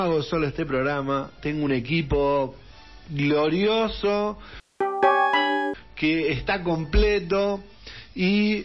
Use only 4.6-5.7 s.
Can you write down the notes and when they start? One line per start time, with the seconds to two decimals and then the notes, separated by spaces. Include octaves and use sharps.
4.80 G4 G5
5.03 G4 C#5 G5 G#5 C#6
5.33 D4 G4 C#5 B5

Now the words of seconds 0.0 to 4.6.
hago solo este programa, tengo un equipo glorioso